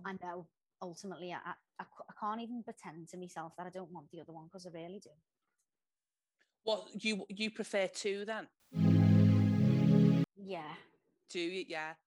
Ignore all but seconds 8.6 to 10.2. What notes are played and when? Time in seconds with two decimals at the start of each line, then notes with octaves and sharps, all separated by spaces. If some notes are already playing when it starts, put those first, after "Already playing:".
8.71 G#2 E3 G#3 C4 G#4
9.54 C3 E3 G#3 C#4